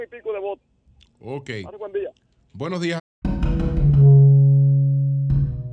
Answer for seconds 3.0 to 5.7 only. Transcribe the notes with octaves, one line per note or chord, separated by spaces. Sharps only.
F#3
E3
E3
D3
C#3
B2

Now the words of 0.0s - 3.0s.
y pico de votos. Ok. Pase buen día. Buenos días,